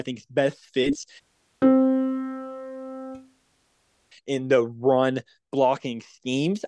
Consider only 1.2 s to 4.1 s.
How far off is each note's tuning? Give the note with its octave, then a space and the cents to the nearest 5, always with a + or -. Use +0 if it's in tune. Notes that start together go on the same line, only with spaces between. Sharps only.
C4 +5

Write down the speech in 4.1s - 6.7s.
in the run blocking schemes.